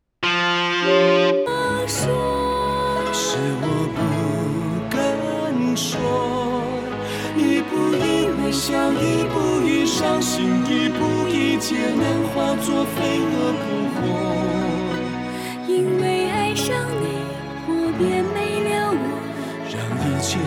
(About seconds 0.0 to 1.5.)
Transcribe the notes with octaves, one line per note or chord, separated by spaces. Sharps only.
F3
D4 G4 C#5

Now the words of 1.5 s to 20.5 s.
说，是我不敢说，一步一微笑，一步一伤心，一步一劫难化作飞蛾扑火。因为爱上你，我便没了我。让一切